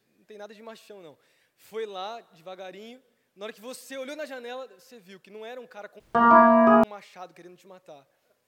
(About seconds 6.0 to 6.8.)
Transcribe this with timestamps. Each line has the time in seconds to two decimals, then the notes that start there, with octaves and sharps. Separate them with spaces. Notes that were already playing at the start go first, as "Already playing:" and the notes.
6.15 A#3
6.31 E4
6.67 G#4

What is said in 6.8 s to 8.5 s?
um machado querendo te matar.